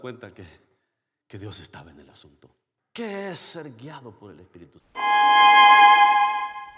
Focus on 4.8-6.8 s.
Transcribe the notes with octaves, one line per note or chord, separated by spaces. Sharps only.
G#5 C6